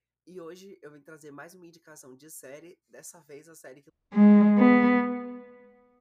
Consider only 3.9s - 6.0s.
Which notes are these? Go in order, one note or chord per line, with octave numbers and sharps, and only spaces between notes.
G#3
B3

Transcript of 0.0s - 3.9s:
E hoje eu vim trazer mais uma indicação de série, dessa vez a série que